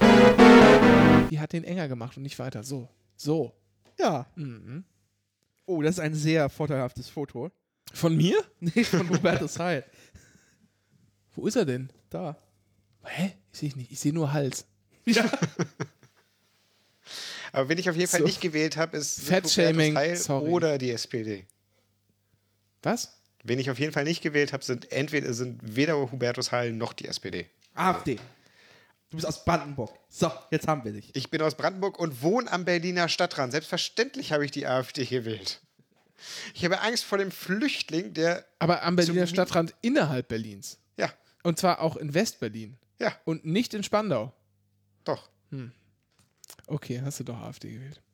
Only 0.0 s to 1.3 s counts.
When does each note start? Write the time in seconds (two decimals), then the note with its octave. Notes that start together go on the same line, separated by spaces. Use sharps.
0.01 C3 G#3 A#3 G#4 B4
0.38 G#3 A#3 B3 F#4 A4 A#4
0.61 D3 G#3 A3 B3 C4
0.81 A2 D#3 G3 B3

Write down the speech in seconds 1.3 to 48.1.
die hat den enger gemacht und nicht weiter. So. So. Ja. Mhm. Oh, das ist ein sehr vorteilhaftes Foto. Von mir? Nee, von Hubertus Heil. Wo ist er denn? Da. Hä? Ich sehe nicht. Ich sehe nur Hals. Ja. Aber wenn ich auf jeden Fall So. nicht gewählt habe, ist Fat-Shaming, Hubertus Heil sorry. oder die SPD. Was? Wen ich auf jeden Fall nicht gewählt habe, sind entweder sind weder Hubertus Heil noch die SPD. AfD. Du bist aus Brandenburg. So, jetzt haben wir dich. Ich bin aus Brandenburg und wohne am Berliner Stadtrand. Selbstverständlich habe ich die AfD gewählt. Ich habe Angst vor dem Flüchtling, der. Aber am Berliner Stadtrand innerhalb Berlins. Ja, Und zwar auch in Westberlin. ja, Und nicht in Spandau. doch. Okay, hast du doch AfD gewählt.